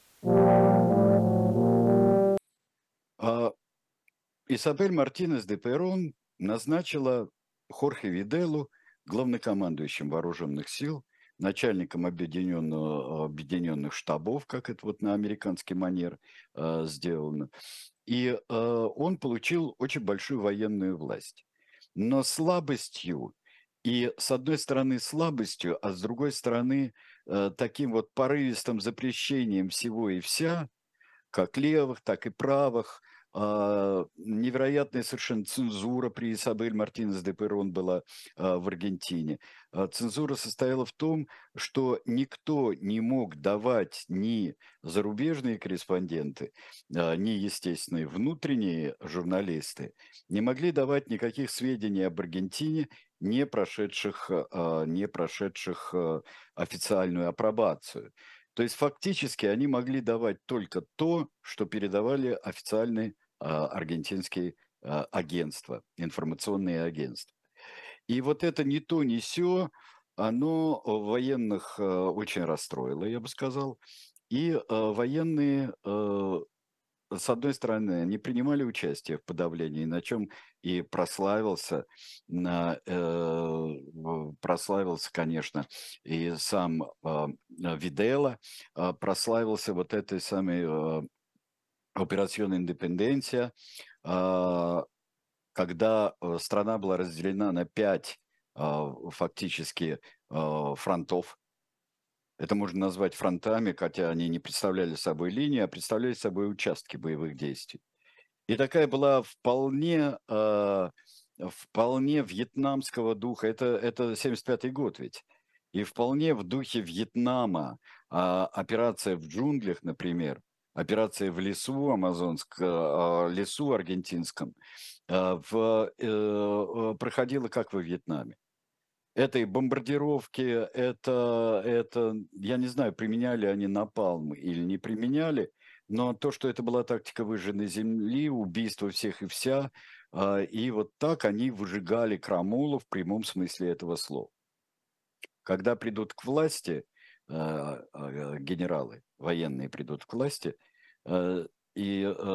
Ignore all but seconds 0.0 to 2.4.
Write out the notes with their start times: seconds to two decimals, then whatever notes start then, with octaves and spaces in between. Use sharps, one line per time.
0.25 A#2 F3 G3
0.88 A2 F3 G3
1.19 F#3
1.51 A#2 F3 G3
1.83 G3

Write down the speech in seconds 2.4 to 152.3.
Э, Исабель Мартинес де Перон назначила Хорхе Виделу главнокомандующим вооруженных сил, начальником объединенных штабов, как это вот на американский манер э, сделано. И э, он получил очень большую военную власть. Но слабостью, и с одной стороны слабостью, а с другой стороны э, таким вот порывистым запрещением всего и вся, как левых, так и правых– невероятная совершенно цензура при Исабель Мартинес де Перрон была а, в Аргентине. А, цензура состояла в том, что никто не мог давать ни зарубежные корреспонденты, ни, естественно, внутренние журналисты, не могли давать никаких сведений об Аргентине, не прошедших, не прошедших официальную апробацию. То есть фактически они могли давать только то, что передавали официальные а, аргентинские а, агентства, информационные агентства. И вот это не то, не все оно военных очень расстроило, я бы сказал. И военные с одной стороны, не принимали участие в подавлении, на чем и прославился, э, прославился, конечно, и сам Видела, прославился вот этой самой операционной индепенденция, э, когда э, страна была разделена на пять э, фактически э, фронтов, это можно назвать фронтами, хотя они не представляли собой линии, а представляли собой участки боевых действий. И такая была вполне, вполне вьетнамского духа. Это, это 75-й год ведь. И вполне в духе Вьетнама операция в джунглях, например, операция в лесу амазонском, э, лесу аргентинском, э, в, э, проходила как во Вьетнаме этой бомбардировки, это, это, я не знаю, применяли они напалм или не применяли, но то, что это была тактика выжженной земли, убийство всех и вся, а, и вот так они выжигали Крамулу в прямом смысле этого слова. Когда придут к власти а, а, генералы, военные придут к власти, и